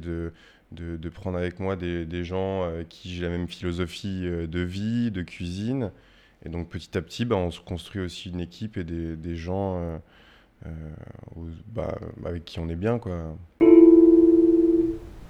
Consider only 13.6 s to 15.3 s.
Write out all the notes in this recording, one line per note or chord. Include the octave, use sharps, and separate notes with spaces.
E4 F4 A4